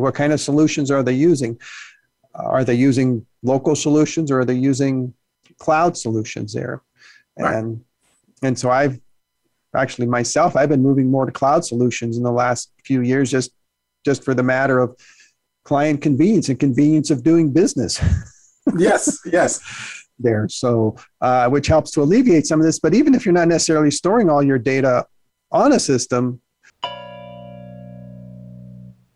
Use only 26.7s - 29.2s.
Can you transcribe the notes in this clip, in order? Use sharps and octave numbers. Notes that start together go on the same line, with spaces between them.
B1 F2 C#5 D5 F5 B5